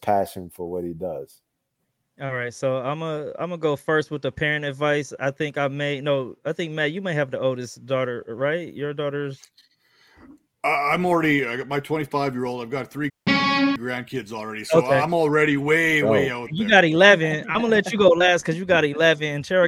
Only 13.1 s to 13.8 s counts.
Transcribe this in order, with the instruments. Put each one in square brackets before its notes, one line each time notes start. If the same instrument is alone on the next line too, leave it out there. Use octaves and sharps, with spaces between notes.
[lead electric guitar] C#4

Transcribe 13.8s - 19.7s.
grandkids already, so okay. I'm already way, oh. way out. You got 11. I'm gonna let you go last because you got 11. Tara